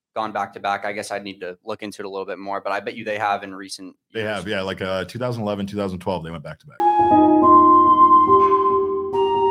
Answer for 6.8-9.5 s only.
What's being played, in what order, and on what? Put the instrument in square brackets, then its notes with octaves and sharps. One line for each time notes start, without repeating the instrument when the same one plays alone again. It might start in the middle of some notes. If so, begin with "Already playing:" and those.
Already playing: [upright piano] F4 [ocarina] G#5
[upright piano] F4
D#4
F4
[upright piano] D#4 [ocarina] C6
[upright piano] F4
G4
G4
[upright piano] G4 [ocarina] A#5
[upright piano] G4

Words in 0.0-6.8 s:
gone back to back. I guess I'd need to look into it a little bit more, but I bet you they have in recent. They years. have, yeah, like uh, 2011, 2012, they went back to back.